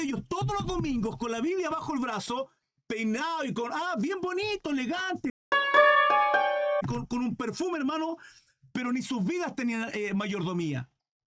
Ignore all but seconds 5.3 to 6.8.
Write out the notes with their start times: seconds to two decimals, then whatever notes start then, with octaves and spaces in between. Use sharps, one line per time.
5.52 C#5
5.74 C#5 D5
6.10 G#5
6.34 G5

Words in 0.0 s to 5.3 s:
ellos todos los domingos con la Biblia bajo el brazo, peinado y con, ah, bien bonito, elegante,